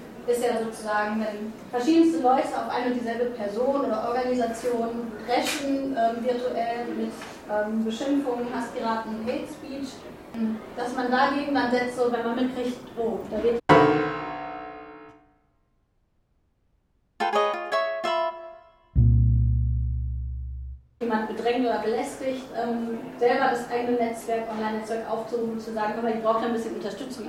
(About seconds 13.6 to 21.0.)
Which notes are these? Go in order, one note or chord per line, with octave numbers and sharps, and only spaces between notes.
B1 D3 D#3 C5 B5 C#6
F4 A4 B4 G5
G#4 B4 C#5 D#5
F4
C#5 E5 C#6
F4 E5 F5 B5
C2 A#2 A#3